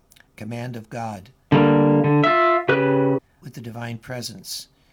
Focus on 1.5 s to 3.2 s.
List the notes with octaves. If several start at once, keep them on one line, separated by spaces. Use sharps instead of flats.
D3 G3 A#3
D3
F4 E5
C#3 G4 B4 F#6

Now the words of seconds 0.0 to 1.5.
command of God